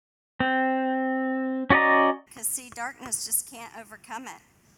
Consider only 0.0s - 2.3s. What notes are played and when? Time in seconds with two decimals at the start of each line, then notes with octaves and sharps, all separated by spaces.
0.40 C4
1.70 C#4 F#4 D5 D#5 A#5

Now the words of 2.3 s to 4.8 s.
Because, see, darkness just can't overcome it.